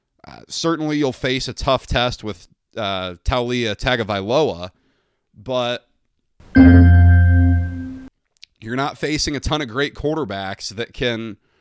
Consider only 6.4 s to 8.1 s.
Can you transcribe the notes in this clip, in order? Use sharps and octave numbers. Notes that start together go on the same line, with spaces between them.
F2 C4 G6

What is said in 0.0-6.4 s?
Uh, certainly, you'll face a tough test with uh, Taulia Tagovailoa, but